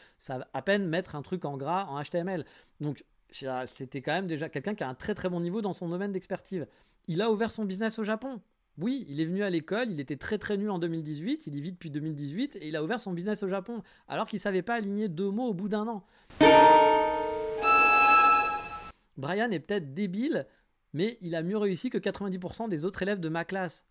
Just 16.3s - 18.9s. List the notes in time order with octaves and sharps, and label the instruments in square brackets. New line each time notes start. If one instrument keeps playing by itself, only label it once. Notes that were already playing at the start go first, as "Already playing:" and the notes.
[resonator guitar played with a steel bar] D#4 A4 A#4
[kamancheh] G#5 E6